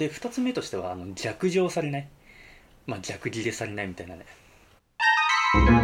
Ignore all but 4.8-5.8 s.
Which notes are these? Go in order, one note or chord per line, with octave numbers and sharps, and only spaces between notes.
A5 A#5 G6 A#6
D#6
B5 C6 E6 B6 C#7
C2 F2 G#2
A#2 A#3 F4 B4 G#5